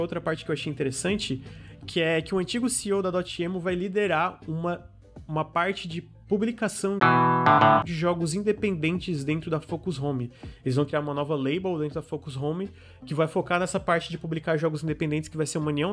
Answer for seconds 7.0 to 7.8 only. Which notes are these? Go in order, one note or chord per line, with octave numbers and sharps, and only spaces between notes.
B2 E3
A2 D3
A2 D3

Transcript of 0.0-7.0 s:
outra parte que eu achei interessante, que é que o antigo CEO da Dotemu vai liderar uma uma parte de publicação